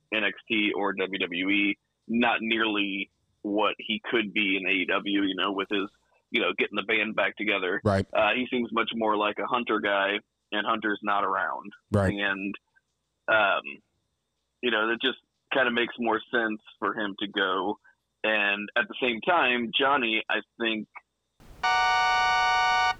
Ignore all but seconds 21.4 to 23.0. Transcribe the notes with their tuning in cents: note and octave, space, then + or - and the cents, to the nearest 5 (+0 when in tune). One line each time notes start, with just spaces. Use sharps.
F#5 +0 A#5 +0 D6 +0